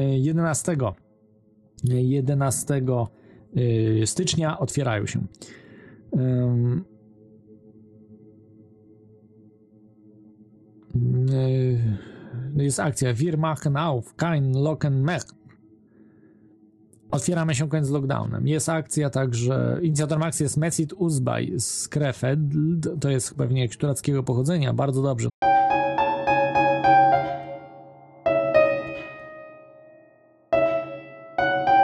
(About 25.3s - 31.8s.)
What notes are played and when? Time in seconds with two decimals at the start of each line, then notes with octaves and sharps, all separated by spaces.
25.42 G5
25.70 G#5
25.98 A5
26.27 G#5
26.55 G#5
26.84 G5
27.12 F5
28.26 E5
28.54 D#5
30.53 E5
31.38 F#5
31.67 G5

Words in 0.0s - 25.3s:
11 11 y, stycznia otwierają się. Y, jest akcja Wir machen auf, kein Locken mehr. Otwieramy się koniec lockdownem. Jest akcja także, inicjatorem akcji jest Mesit Uzbaj z Krefeld, to jest pewnie jakiegoś turackiego pochodzenia, bardzo dobrze.